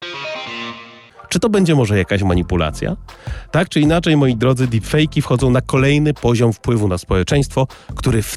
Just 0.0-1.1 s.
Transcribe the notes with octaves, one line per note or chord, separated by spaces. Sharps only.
F3
C#3
D#4
C4
A#2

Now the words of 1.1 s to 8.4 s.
Czy to będzie może jakaś manipulacja? Tak czy inaczej, moi drodzy, deepfake'i wchodzą na kolejny poziom wpływu na społeczeństwo, który w